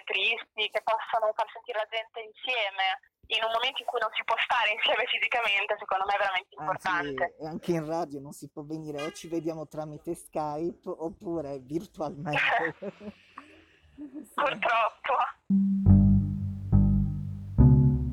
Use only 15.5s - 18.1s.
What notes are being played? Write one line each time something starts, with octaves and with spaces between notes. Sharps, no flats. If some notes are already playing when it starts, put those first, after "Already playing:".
Already playing: G3
G1 G2
G1 G2
C#2 B2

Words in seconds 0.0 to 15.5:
tristi, che possano far sentire la gente insieme. In un momento in cui non si può stare insieme fisicamente, secondo me è veramente importante. Anzi, e anche in radio non si può venire, o ci vediamo tramite Skype oppure virtualmente. Purtroppo.